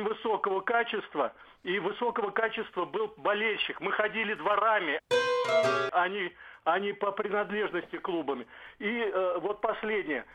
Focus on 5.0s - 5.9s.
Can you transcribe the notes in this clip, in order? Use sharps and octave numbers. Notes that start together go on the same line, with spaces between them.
B4 C5
A#3 E5
C#4 G4 G#4